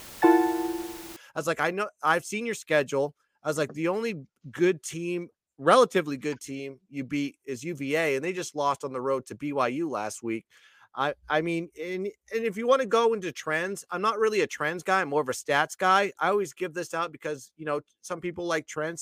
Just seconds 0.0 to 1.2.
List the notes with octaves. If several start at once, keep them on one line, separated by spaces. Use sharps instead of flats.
E4 F4 A#4 F#5 A5 A6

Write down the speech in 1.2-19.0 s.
I was like, I know I've seen your schedule. I was like, the only good team, relatively good team you beat is UVA, and they just lost on the road to BYU last week. I I mean, and and if you want to go into trends, I'm not really a trends guy. I'm more of a stats guy. I always give this out because you know some people like trends.